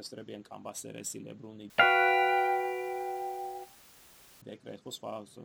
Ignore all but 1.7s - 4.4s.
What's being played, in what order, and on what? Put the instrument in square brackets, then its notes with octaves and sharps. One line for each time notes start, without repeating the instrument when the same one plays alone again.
[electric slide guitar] F#4 B4 F5 [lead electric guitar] G5